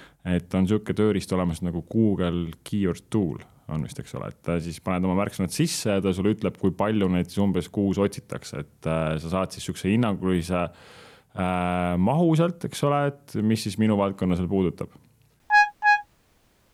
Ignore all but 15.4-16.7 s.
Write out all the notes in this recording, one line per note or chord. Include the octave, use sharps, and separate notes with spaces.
G#5
G#5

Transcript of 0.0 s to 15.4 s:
et on sihuke tööriist olemas nagu Google Keyword Tool on vist, eks ole, et siis paned oma märksõnad sisse ja ta sulle ütleb, kui palju neid siis umbes kuus otsitakse, et sa saad siis sihukese hinnangulise äh, mahu sealt, eks ole, et mis siis minu valdkonna seal puudutab